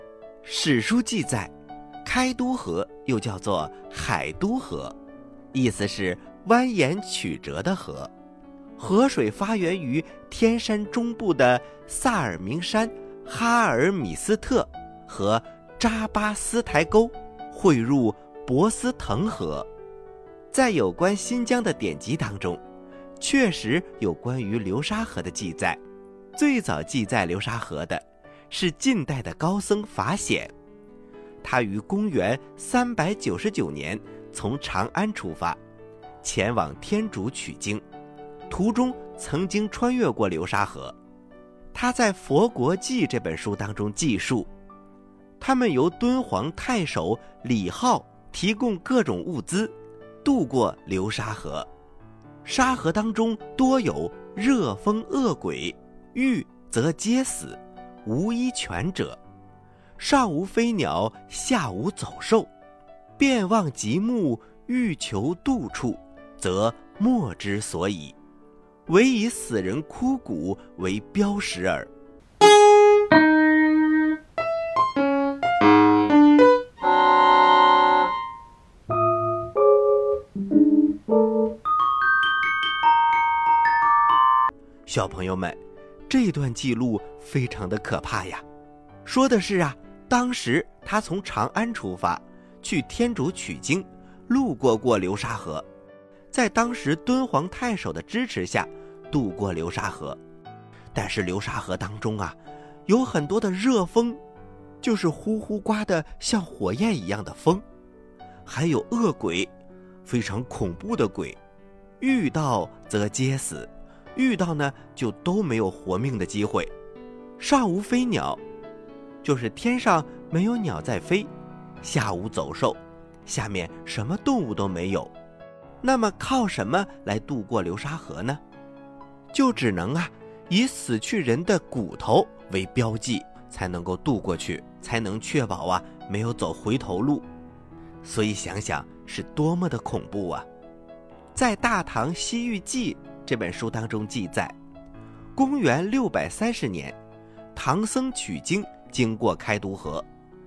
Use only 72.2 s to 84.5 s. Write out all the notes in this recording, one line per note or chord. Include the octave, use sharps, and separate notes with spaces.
G#4
D#4
E5
C6
C#4
F5
G#2
D4
B4
F#3 C4 D4 A#5 C6
A2 F4 E5 D#6
G#4 C5 C#5 D6
G3
G#3 D4 D#4
A3 A4 A#4 D5
D#6
C#6
G6
G7
C#7
G7
A#5
C#7
A#5
A6
D6
C6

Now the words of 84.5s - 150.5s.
小朋友们，这段记录非常的可怕呀！说的是啊，当时他从长安出发，去天竺取经，路过过流沙河，在当时敦煌太守的支持下渡过流沙河。但是流沙河当中啊，有很多的热风，就是呼呼刮的像火焰一样的风，还有恶鬼。非常恐怖的鬼，遇到则皆死，遇到呢就都没有活命的机会。上无飞鸟，就是天上没有鸟在飞；下无走兽，下面什么动物都没有。那么靠什么来渡过流沙河呢？就只能啊以死去人的骨头为标记，才能够渡过去，才能确保啊没有走回头路。所以想想。是多么的恐怖啊！在《大唐西域记》这本书当中记载，公元六百三十年，唐僧取经经过开都河，